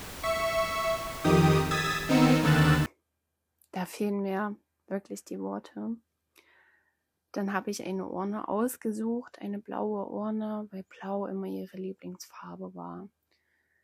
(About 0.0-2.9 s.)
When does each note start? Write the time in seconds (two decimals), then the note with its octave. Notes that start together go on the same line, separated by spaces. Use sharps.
0.23 E5 C#6
1.24 F2 D#3 G4 D#6
1.71 D#6 E6 G#6 A6 B6
2.09 D#3 B3 C4 D#4 E6 C#7
2.43 D#2 D3 D#3 E6 F#6 A6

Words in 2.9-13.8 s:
da fehlen mir wirklich die Worte. Dann habe ich eine Urne ausgesucht, eine blaue Urne, weil blau immer ihre Lieblingsfarbe war.